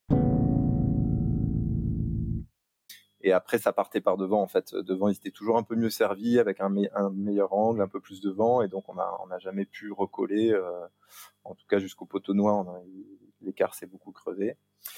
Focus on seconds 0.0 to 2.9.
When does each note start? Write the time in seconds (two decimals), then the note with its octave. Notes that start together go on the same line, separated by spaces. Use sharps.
0.10 D#1 A1 C#3 B3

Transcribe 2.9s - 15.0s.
Et après, ça partait par devant. En fait, devant, ils étaient toujours un peu mieux servis, avec un, meilleur angle, un peu plus de vent, et donc on a on n'a jamais pu recoller. Euh, en tout cas, jusqu'au poteau noir, l'écart s'est beaucoup creusé.